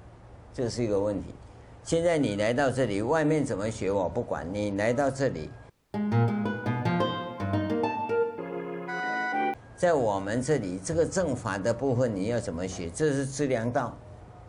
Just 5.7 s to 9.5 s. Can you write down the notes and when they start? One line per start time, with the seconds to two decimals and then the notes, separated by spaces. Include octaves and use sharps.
5.94 G#3
6.12 A#2
6.28 G#3
6.45 B4
6.66 B2
6.85 F3
7.00 C5
7.40 G2
7.53 D#4
7.70 A#3
7.83 A5
8.09 A#4
8.38 C#3 F3 F4 G#4
8.88 F#5 B5
9.03 A1 D#5
9.32 D2 F#4 G4 B4 G5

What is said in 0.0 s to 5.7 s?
这是一个问题。现在你来到这里，外面怎么学我不管，你来到这里，